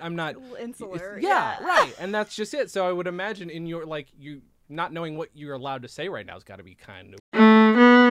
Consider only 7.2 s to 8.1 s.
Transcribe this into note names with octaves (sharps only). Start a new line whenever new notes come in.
A3
B3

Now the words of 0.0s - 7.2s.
I I'm not insular, yeah, yeah. right. And that's just it. So I would imagine in your like you not knowing what you're allowed to say right now has got to be kind of